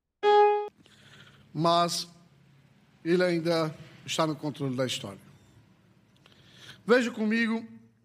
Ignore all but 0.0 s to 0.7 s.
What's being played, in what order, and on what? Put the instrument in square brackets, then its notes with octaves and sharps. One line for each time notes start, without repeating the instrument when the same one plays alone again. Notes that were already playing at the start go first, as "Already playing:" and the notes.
[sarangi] G#4